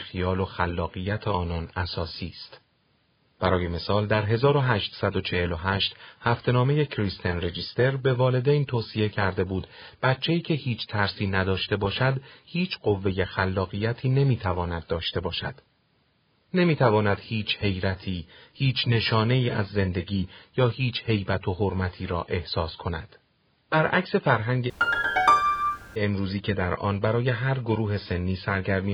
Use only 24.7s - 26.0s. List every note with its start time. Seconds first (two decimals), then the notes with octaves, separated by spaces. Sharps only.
24.81 F6
24.92 G#6
25.04 G6
25.16 F#5
25.28 D6